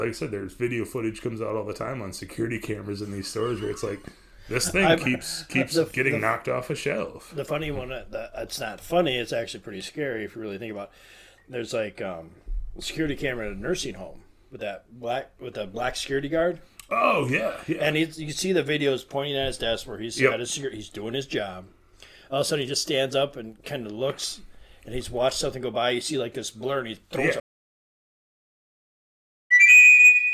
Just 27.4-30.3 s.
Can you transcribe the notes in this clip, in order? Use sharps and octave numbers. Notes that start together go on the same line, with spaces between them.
B6
D7
D#7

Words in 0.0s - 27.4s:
Like I said, there's video footage comes out all the time on security cameras in these stores where it's like this thing I'm- keeps keeps the- getting the- knocked off a shelf. The funny one, uh, that it's not funny. It's actually pretty scary if you really think about. it. There's like um, a security camera at a nursing home with that black with a black security guard, Oh yeah, yeah. and he's, you see the videos pointing at his desk where he's Yep. got his he's doing his job. All of a sudden, he just stands up and kind of looks, and he's watched something go by. You see like this blur, and he throws Yeah.